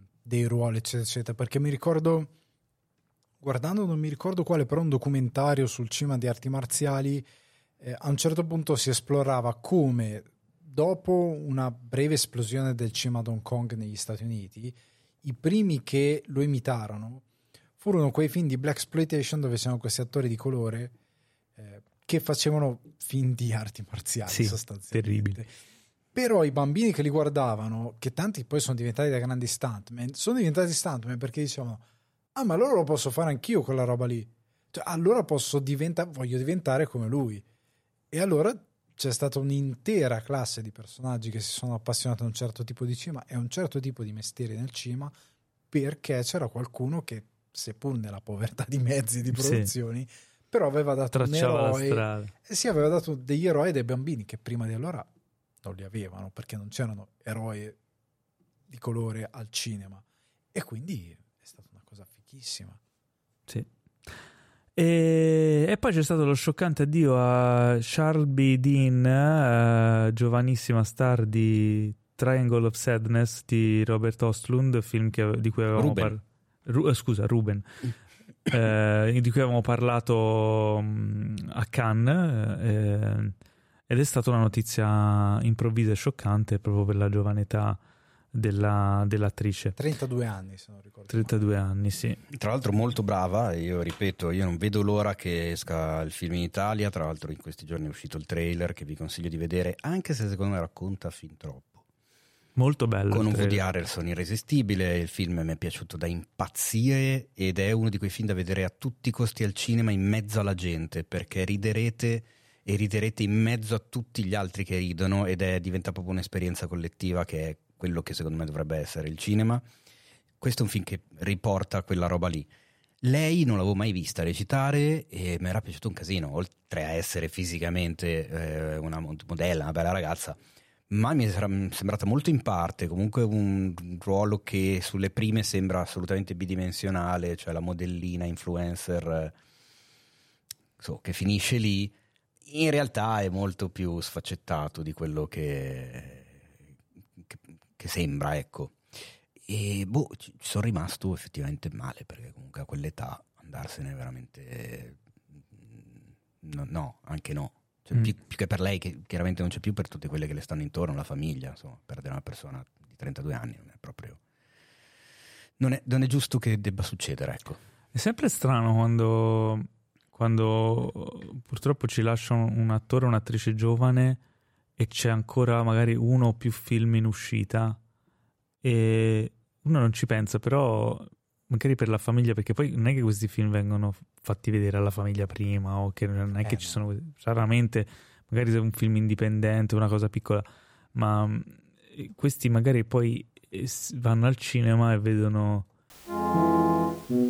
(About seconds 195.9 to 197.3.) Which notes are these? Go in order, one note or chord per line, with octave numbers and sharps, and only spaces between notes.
F2 G#3 F4
E3
B2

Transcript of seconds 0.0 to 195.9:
dei ruoli, eccetera, eccetera, perché mi ricordo, guardando non mi ricordo quale, però un documentario sul cinema di arti marziali, eh, a un certo punto si esplorava come dopo una breve esplosione del cinema ad Hong Kong negli Stati Uniti, i primi che lo imitarono furono quei film di black exploitation dove c'erano questi attori di colore eh, che facevano film di arti marziali Sì, sostanzialmente. terribili. Però i bambini che li guardavano, che tanti poi sono diventati da grandi stuntman, sono diventati stuntman perché dicevano ah ma allora lo posso fare anch'io quella roba lì. Cioè, allora posso diventare, voglio diventare come lui. E allora c'è stata un'intera classe di personaggi che si sono appassionati a un certo tipo di cinema e a un certo tipo di mestieri nel cinema perché c'era qualcuno che, seppur nella povertà di mezzi di produzioni, sì. però aveva dato Tracciava un eroe e sì, aveva dato degli eroi dei bambini che prima di allora non li avevano perché non c'erano eroi di colore al cinema e quindi è stata una cosa fichissima. Sì. E, e, poi c'è stato lo scioccante addio a Charles B. Dean, uh, giovanissima star di Triangle of Sadness di Robert Ostlund, film che, di cui avevamo parlato. Ru- eh, scusa, Ruben. eh, di cui avevamo parlato um, a Cannes eh, ed è stata una notizia improvvisa e scioccante proprio per la giovane età della, dell'attrice. 32 anni, se non ricordo. 32 anni, sì. Tra l'altro molto brava, io ripeto, io non vedo l'ora che esca il film in Italia, tra l'altro in questi giorni è uscito il trailer che vi consiglio di vedere, anche se secondo me racconta fin troppo. Molto bello. Con un Woody Harrelson irresistibile, il film mi è piaciuto da impazzire ed è uno di quei film da vedere a tutti i costi al cinema in mezzo alla gente, perché riderete e riderete in mezzo a tutti gli altri che ridono ed è diventa proprio un'esperienza collettiva che è quello che secondo me dovrebbe essere il cinema. Questo è un film che riporta quella roba lì. Lei non l'avevo mai vista recitare e mi era piaciuto un casino, oltre a essere fisicamente eh, una modella, una bella ragazza, ma mi è sembrata molto in parte, comunque un ruolo che sulle prime sembra assolutamente bidimensionale, cioè la modellina influencer so, che finisce lì, in realtà è molto più sfaccettato di quello che che sembra, ecco. E boh, ci sono rimasto effettivamente male perché comunque a quell'età andarsene veramente. No, no anche no. Cioè, mm. più, più, che per lei, che chiaramente non c'è più per tutte quelle che le stanno intorno, la famiglia, insomma, perdere una persona di 32 anni non è proprio. Non è, non è giusto che debba succedere, ecco. È sempre strano quando, quando purtroppo ci lasciano un attore o un'attrice giovane e c'è ancora magari uno o più film in uscita e uno non ci pensa, però magari per la famiglia, perché poi non è che questi film vengono fatti vedere alla famiglia prima o che non è eh, che ci sono raramente, magari se è un film indipendente, una cosa piccola, ma eh, questi magari poi eh, vanno al cinema e vedono